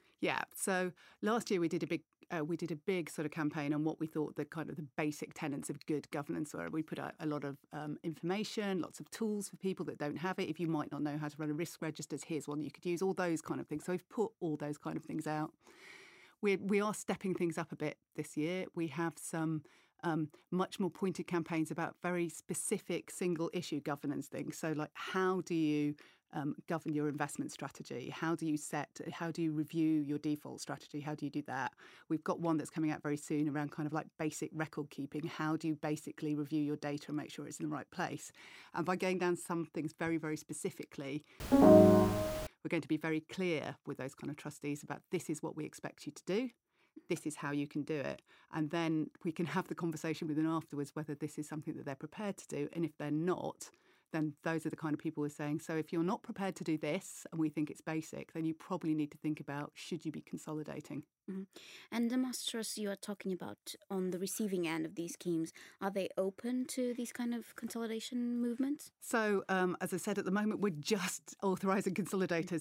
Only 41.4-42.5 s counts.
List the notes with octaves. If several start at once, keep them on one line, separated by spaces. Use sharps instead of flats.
C#4
G#2 F#3 D#4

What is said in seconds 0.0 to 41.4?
Yeah. So last year we did a big uh, we did a big sort of campaign on what we thought the kind of the basic tenets of good governance were. We put out a lot of um, information, lots of tools for people that don't have it. If you might not know how to run a risk register, here's one you could use. All those kind of things. So we've put all those kind of things out. We we are stepping things up a bit this year. We have some um, much more pointed campaigns about very specific single issue governance things. So, like, how do you um, govern your investment strategy? How do you set, how do you review your default strategy? How do you do that? We've got one that's coming out very soon around kind of like basic record keeping. How do you basically review your data and make sure it's in the right place? And by going down some things very, very specifically,